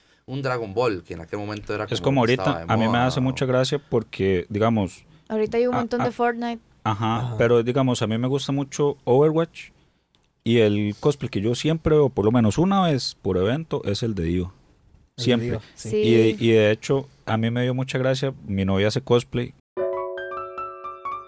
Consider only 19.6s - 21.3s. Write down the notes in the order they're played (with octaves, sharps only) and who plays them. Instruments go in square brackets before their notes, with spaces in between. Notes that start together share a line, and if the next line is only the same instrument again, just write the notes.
[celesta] F#4 C#5 E5 [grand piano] D5
[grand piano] B5
C#6
G6
D6
E6
E6
D6
C#6
D6